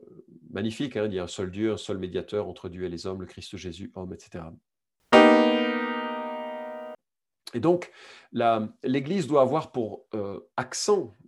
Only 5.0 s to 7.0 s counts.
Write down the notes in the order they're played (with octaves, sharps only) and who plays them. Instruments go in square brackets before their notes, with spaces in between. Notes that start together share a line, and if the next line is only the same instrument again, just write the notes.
[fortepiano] A#3 B3 D#4 G4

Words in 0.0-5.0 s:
magnifiques. Hein. Il y a un seul Dieu, un seul médiateur entre Dieu et les hommes, le Christ Jésus, homme, etc.